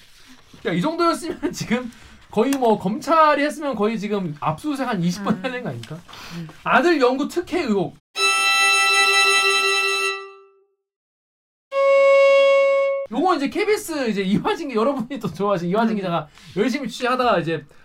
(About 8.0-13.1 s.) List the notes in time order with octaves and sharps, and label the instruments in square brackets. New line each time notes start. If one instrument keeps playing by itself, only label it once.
[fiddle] G4 E6
[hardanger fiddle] C#5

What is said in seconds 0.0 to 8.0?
야, 이 정도였으면 지금 거의 뭐 검찰이 했으면 거의 지금 압수수색 한 20번 해야 되는 거 아닙니까? 아들 연구 특혜 의혹.